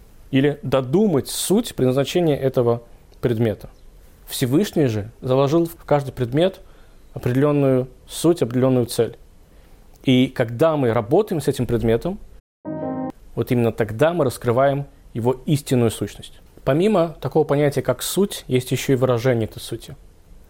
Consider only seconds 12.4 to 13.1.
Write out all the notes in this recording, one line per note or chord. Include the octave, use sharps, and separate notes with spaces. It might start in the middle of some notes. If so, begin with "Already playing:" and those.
G#1 F#2 D#3 D#4
C4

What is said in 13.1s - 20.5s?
вот именно тогда мы раскрываем его истинную сущность. Помимо такого понятия, как суть, есть еще и выражение этой сути.